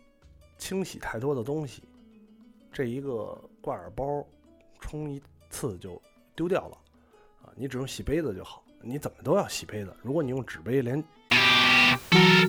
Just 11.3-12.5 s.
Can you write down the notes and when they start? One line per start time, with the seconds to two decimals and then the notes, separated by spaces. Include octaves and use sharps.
11.32 B2 G4
12.12 E3 F#3 F#4 A4 A#4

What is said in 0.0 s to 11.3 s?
清洗太多的东西，这一个挂耳包冲一次就丢掉了啊，你只用洗杯子就好。你怎么都要洗杯子，如果你用纸杯，连